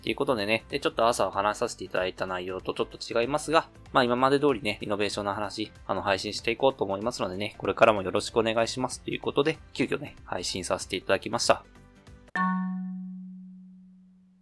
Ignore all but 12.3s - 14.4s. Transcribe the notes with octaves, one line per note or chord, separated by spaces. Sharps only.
F#3 A#5 C#6 F#6